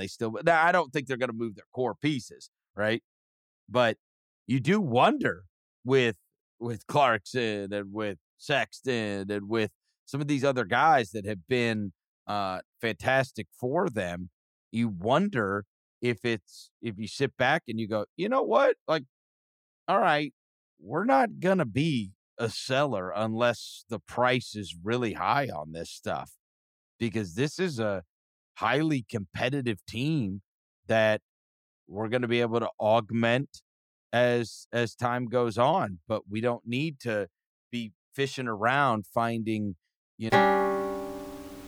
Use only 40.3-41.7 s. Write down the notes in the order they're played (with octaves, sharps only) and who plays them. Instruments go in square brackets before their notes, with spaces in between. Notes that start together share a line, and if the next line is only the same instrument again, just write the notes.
[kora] G3 C#4 D4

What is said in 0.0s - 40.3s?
they still. Now I don't think they're going to move their core pieces, right? But you do wonder with with Clarkson and with Sexton and with some of these other guys that have been uh, fantastic for them, you wonder if it's if you sit back and you go, you know what, like, all right, we're not gonna be a seller unless the price is really high on this stuff, because this is a highly competitive team that we're going to be able to augment as as time goes on but we don't need to be fishing around finding you